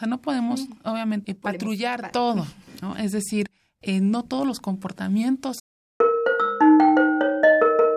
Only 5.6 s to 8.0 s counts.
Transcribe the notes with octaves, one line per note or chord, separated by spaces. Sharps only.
A#4
C5
E6
D#4
G5
C5
C#5
D#5
A#4
A#4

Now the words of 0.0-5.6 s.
sea, no podemos, obviamente, patrullar todo, ¿no? Es decir, eh, no todos los comportamientos